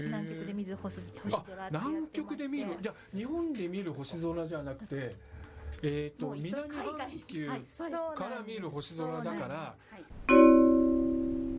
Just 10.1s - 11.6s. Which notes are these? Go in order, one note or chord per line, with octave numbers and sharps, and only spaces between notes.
C4 E4 F#4 C#5 D5